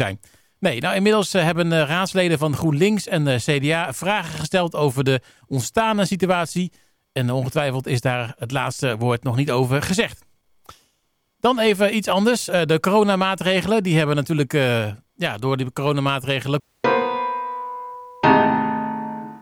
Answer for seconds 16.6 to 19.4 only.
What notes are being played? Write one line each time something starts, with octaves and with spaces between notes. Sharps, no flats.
A#3 B3 B4 C5
E2 G#2 C3 D#3 A3 A5 A#5